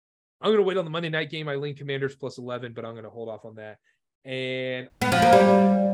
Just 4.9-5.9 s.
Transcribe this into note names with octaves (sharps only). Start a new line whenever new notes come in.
B3
F3
A#3
G3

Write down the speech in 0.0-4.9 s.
I'm going to wait on the Monday night game. I lean Commanders plus 11, but I'm going to hold off on that. And